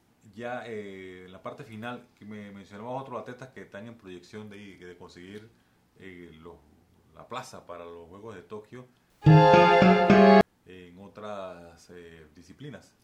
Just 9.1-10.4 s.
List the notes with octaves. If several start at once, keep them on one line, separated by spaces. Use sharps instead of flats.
D#3 G#4 C5 F5 A5
F3
F#3
G3 F4 G#4 C#5 E5